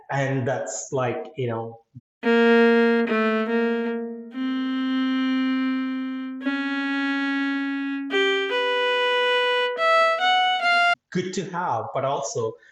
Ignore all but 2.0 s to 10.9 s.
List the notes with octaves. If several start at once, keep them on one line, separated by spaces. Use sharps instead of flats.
A#3
A3
A#3
C4
C#4
G4
B4
E5
F#5
F5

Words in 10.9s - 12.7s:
good to have but also